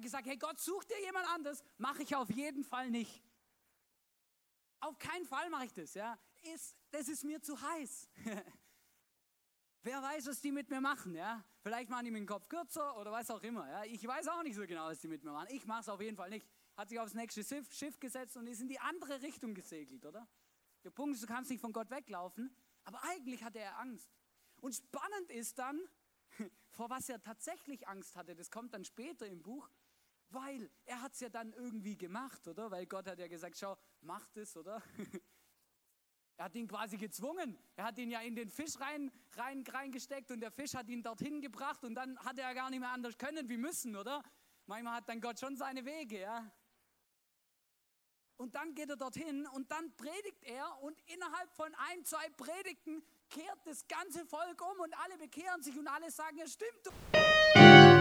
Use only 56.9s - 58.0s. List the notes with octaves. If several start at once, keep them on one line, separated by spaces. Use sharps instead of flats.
D#5
G#2 D3 F4 G4 C#5 F#5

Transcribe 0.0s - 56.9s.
gesagt, hey Gott, such dir jemand anderes, mache ich auf jeden Fall nicht. Auf keinen Fall mache ich das, ja. Ist, das ist mir zu heiß. Wer weiß, was die mit mir machen, ja? Vielleicht machen die mir den Kopf kürzer oder was auch immer, ja? Ich weiß auch nicht so genau, was die mit mir machen. Ich mache es auf jeden Fall nicht. Hat sich aufs nächste Schiff, Schiff gesetzt und ist in die andere Richtung gesegelt, oder? Der Punkt ist, du kannst nicht von Gott weglaufen, aber eigentlich hatte er Angst. Und spannend ist dann, vor was er tatsächlich Angst hatte, das kommt dann später im Buch, weil er hat es ja dann irgendwie gemacht, oder? Weil Gott hat ja gesagt, schau, mach das, oder? Er hat ihn quasi gezwungen. Er hat ihn ja in den Fisch rein, rein, reingesteckt und der Fisch hat ihn dorthin gebracht und dann hat er gar nicht mehr anders können wie müssen, oder? Manchmal hat dann Gott schon seine Wege, ja. Und dann geht er dorthin und dann predigt er und innerhalb von ein, zwei Predigten kehrt das ganze Volk um und alle bekehren sich und alle sagen, ja stimmt, du